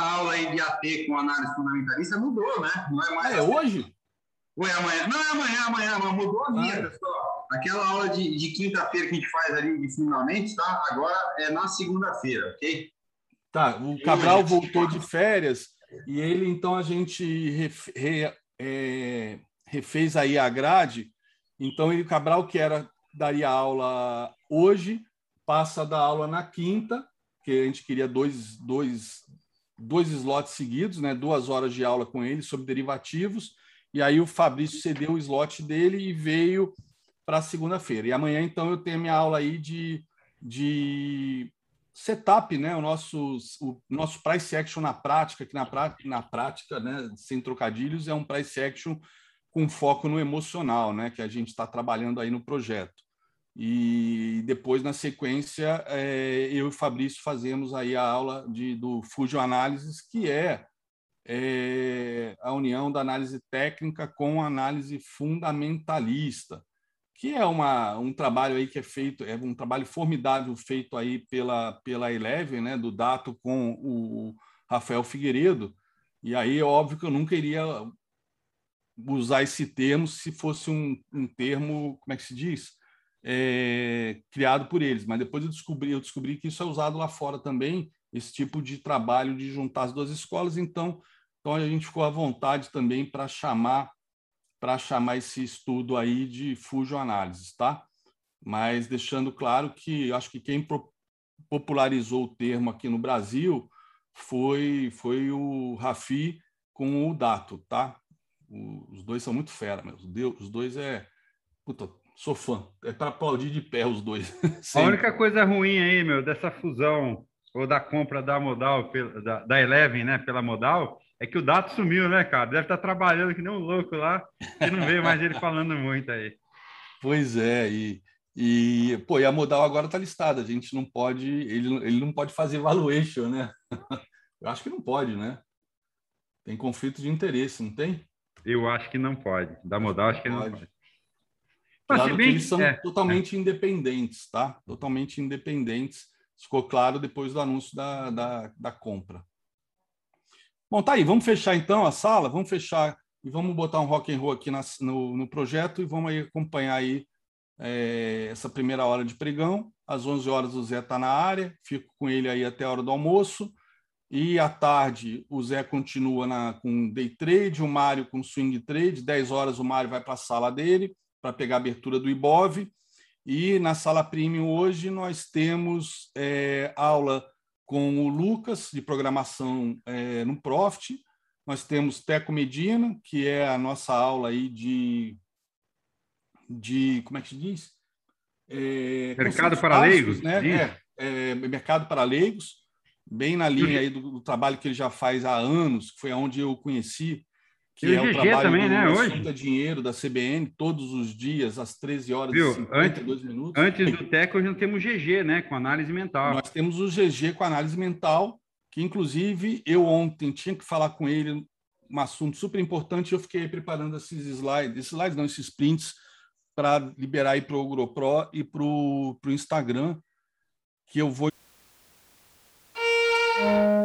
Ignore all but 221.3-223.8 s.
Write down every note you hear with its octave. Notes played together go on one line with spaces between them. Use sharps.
A#4
G#3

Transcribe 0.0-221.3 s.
aula aí de AT com análise fundamentalista mudou, né? Não é mais. É hoje? Ou é amanhã? Não, é amanhã, amanhã, mas mudou a minha, ah. pessoal. Aquela aula de, de quinta-feira que a gente faz ali de fundamentos, tá? Agora é na segunda-feira, ok? Tá, o Cabral voltou de férias e ele, então, a gente ref, re, é, refez aí a grade. Então, ele, Cabral, que era daria aula hoje, passa da aula na quinta, que a gente queria dois, dois, dois slots seguidos, né? duas horas de aula com ele sobre derivativos. E aí o Fabrício cedeu o slot dele e veio para segunda-feira. E amanhã, então, eu tenho minha aula aí de, de setup, né? O nosso, o nosso price action na prática, que na, prática, na prática, né, sem trocadilhos, é um price action com foco no emocional, né? Que a gente está trabalhando aí no projeto. E depois, na sequência, é, eu e Fabrício fazemos aí a aula de, do Fusion Analysis, que é, é a união da análise técnica com a análise fundamentalista que é uma, um trabalho aí que é feito, é um trabalho formidável feito aí pela, pela Eleven, né, do Dato com o Rafael Figueiredo, e aí é óbvio que eu nunca iria usar esse termo se fosse um, um termo, como é que se diz? É, criado por eles, mas depois eu descobri, eu descobri que isso é usado lá fora também, esse tipo de trabalho de juntar as duas escolas, então, então a gente ficou à vontade também para chamar para chamar esse estudo aí de Fusion Análises, tá? mas deixando claro que acho que quem popularizou o termo aqui no Brasil foi, foi o Rafi com o Dato, tá? os dois são muito fera, meu. Os dois é. Puta, sou fã. É para aplaudir de pé os dois. A única coisa ruim aí, meu, dessa fusão ou da compra da Modal, da, da Eleven, né, pela Modal, é que o Dato sumiu, né, cara? Deve estar tá trabalhando que nem um louco lá, e não vê mais ele falando muito aí. Pois é, e, e, pô, e a Modal agora está listada, a gente não pode, ele, ele não pode fazer valuation, né? Eu acho que não pode, né? Tem conflito de interesse, não tem? Eu acho que não pode. Da Modal, acho que não pode. Claro que eles são é, totalmente é. independentes, tá? Totalmente independentes. Ficou claro depois do anúncio da, da, da compra. Bom, tá aí. Vamos fechar então a sala. Vamos fechar e vamos botar um rock and roll aqui na, no, no projeto e vamos aí acompanhar aí é, essa primeira hora de pregão. Às 11 horas o Zé está na área. Fico com ele aí até a hora do almoço. E à tarde o Zé continua na, com day trade, o Mário com swing trade. 10 horas o Mário vai para a sala dele para pegar a abertura do Ibov. E na sala premium hoje nós temos é, aula com o Lucas, de programação é, no Profit. Nós temos Teco Medina, que é a nossa aula aí de. de como é que se diz? É, mercado para leigos, né? É, é, mercado para leigos bem na linha aí do, do, trabalho que ele já faz há anos, que foi onde eu conheci, que e é o, o trabalho também, do né, hoje? Dinheiro da CBN, todos os dias, às 13 horas Viu? e 52 antes, minutos. Antes do TEC, hoje nós temos o GG, né, com análise mental. Nós temos o GG com análise mental, que inclusive eu ontem tinha que falar com ele um assunto super importante, eu fiquei preparando esses slides, slides não, esses prints, para liberar aí para o GoPro e para o Instagram, que eu vou